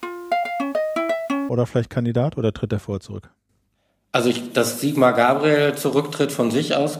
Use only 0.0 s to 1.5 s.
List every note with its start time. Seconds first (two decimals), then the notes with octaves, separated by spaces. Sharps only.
0.03 F4
0.32 F5
0.45 F5
0.60 C#4
0.75 D#5
0.96 E4
1.09 E5
1.30 C#4